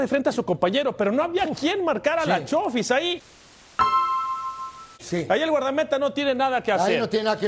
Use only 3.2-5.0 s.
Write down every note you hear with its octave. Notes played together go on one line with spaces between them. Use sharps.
C6 E6